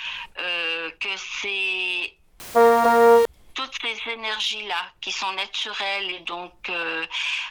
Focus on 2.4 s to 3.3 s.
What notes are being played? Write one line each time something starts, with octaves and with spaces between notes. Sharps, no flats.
A#3 A#4
A#3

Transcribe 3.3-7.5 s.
toutes ces énergies-là qui sont naturelles et donc euh,